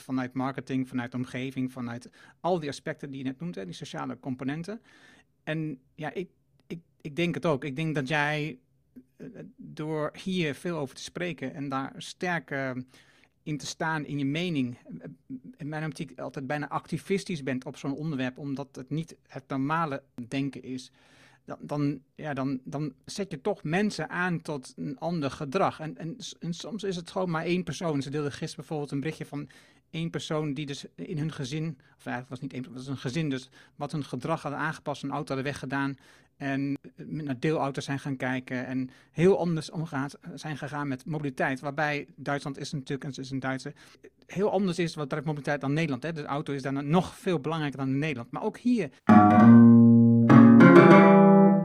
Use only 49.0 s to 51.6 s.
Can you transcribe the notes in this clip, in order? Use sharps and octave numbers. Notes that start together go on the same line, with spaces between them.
G#2
G#2
A#2
A#2 C#3
C#3 F3
E3 G3
E3 G3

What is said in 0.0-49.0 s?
vanuit marketing, vanuit omgeving, vanuit al die aspecten die je net noemt, hè, die sociale componenten. En ja, ik, ik, ik denk het ook. Ik denk dat jij eh, door hier veel over te spreken en daar sterke in te staan in je mening. In mijn optiek altijd bijna activistisch bent op zo'n onderwerp, omdat het niet het normale denken is. Dan, dan, ja, dan, dan zet je toch mensen aan tot een ander gedrag. En, en, soms is het gewoon maar één persoon. Ze deelde gisteren bijvoorbeeld een berichtje van... één persoon die dus in hun gezin, of eigenlijk was niet één, het was een gezin dus, wat hun gedrag hadden aangepast, een auto hadden weggedaan en naar deelauto's zijn gaan kijken en heel anders omgaan zijn gegaan met mobiliteit. Waarbij Duitsland is natuurlijk, en is een Duitse, heel anders is wat mobiliteit dan Nederland. Hè. De auto is daar nog veel belangrijker dan in Nederland. Maar ook hier